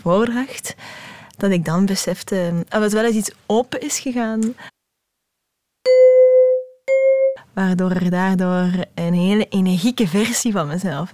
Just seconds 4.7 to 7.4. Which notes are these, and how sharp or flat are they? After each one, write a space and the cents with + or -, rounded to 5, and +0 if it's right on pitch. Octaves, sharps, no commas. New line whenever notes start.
C5 -40
C5 +35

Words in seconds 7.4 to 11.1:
waardoor er daardoor een hele energieke versie van mezelf